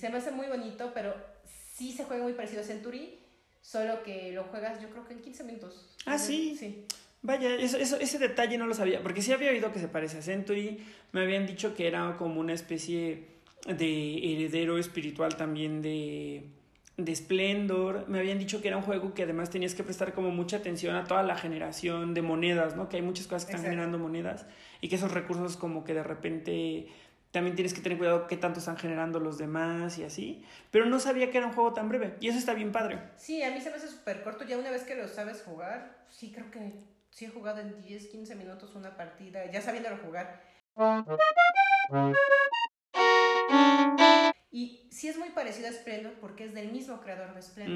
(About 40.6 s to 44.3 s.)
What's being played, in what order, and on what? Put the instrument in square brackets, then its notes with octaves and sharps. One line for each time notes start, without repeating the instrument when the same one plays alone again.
[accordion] A3
D#3
D#5
F5
G5
C#3
C#5
C#5
A#5
[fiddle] F#4 A#4
C#4 D4
D4 E4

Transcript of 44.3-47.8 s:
Y sí es muy parecido a Splendor porque es del mismo creador de Splendor.